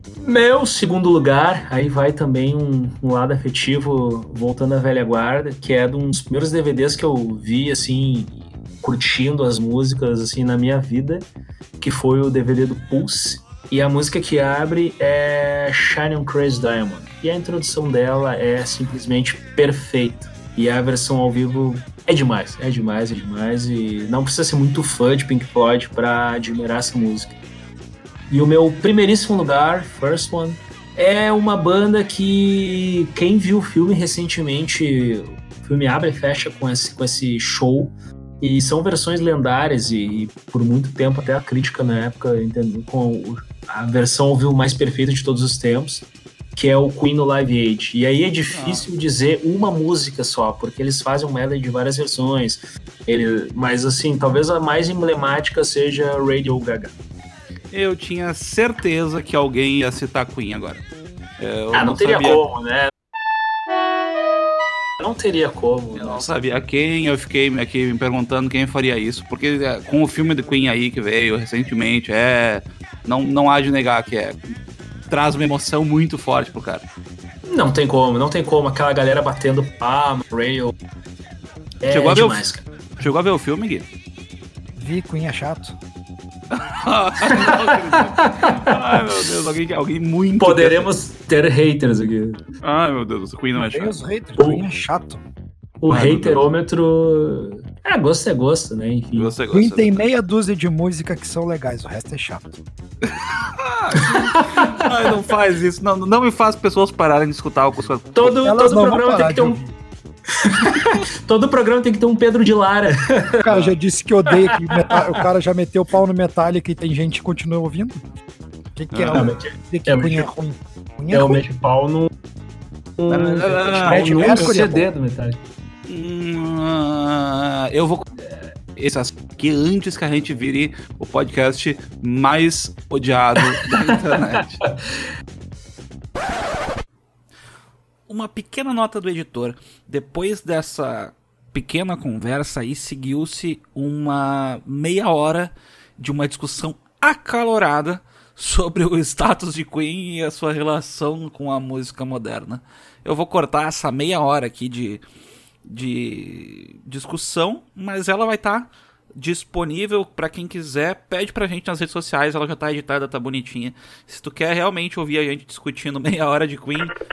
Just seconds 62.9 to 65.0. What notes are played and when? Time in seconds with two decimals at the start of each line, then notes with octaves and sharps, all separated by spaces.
63.14 A5
63.68 E4 F#4
64.15 D#5
64.60 B5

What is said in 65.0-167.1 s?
Não teria como. Eu não sabia quem, eu fiquei aqui me perguntando quem faria isso, porque é, com o filme do Queen aí que veio recentemente, é. Não, não há de negar que é. Traz uma emoção muito forte pro cara. Não tem como, não tem como. Aquela galera batendo palma, rail. É Chegou a ver o- demais, cara. Chegou a ver o filme, Gui? Vi, Queen é chato. Ai, meu Deus, alguém, alguém muito. Poderemos ter haters aqui. Ai, meu Deus, o Queen não é Tem chato. os haters, Pô. Queen é chato. O Ai, haterômetro. É, gosto é gosto, né? Enfim. Você gosta. Queen tem meia dúzia de música que são legais, o resto é chato. Ai, não faz isso. Não, não me faz pessoas pararem de escutar o que eu Todo, Elas todo não programa tem que ter um. Todo programa tem que ter um Pedro de Lara. O cara já disse que odeia que meta- o cara já meteu o pau no Metallica e tem gente que continua ouvindo. O que, que é? Ah, o que, que realmente. Queen é ruim? Queen é ruim. realmente pau no. Um, não, não, não, não. Fred no Mercury é CD do Metallica. Hum, eu vou. Esse aqui antes que a gente vire o podcast mais odiado da internet. Uma pequena nota do editor. Depois dessa pequena conversa aí, seguiu-se uma meia hora de uma discussão acalorada sobre o status de Queen e a sua relação com a música moderna. Eu vou cortar essa meia hora aqui de, de discussão, mas ela vai estar disponível para quem quiser. Pede pra gente nas redes sociais, ela já tá editada, tá bonitinha. Se tu quer realmente ouvir a gente discutindo meia hora de Queen,